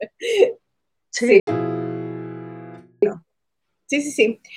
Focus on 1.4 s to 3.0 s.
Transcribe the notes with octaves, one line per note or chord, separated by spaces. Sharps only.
B2 F3 E4 F4 G#4